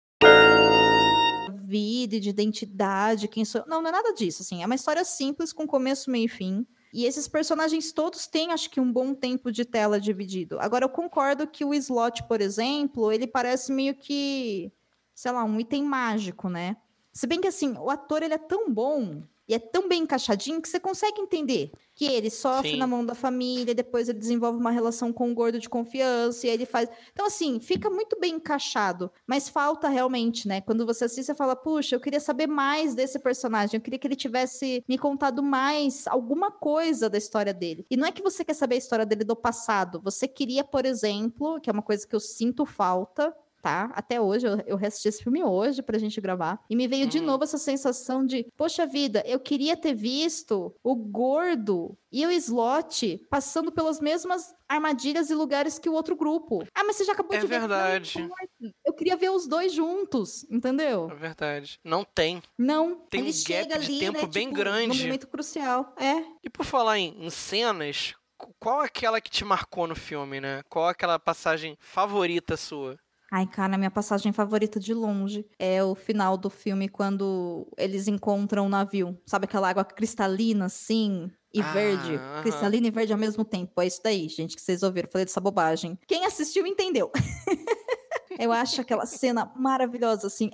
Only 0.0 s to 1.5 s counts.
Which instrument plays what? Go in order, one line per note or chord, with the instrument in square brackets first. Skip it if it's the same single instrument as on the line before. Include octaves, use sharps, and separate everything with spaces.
[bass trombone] A1 [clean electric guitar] D#4 F#4 F5 [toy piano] A4 C5 D5 [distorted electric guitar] A#5